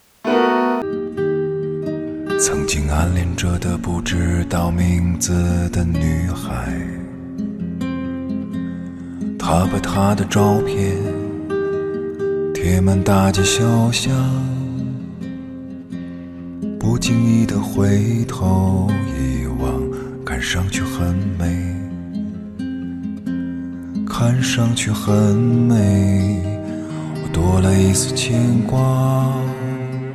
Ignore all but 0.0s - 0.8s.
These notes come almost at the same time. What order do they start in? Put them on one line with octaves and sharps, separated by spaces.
A3 B3 A#4 F#4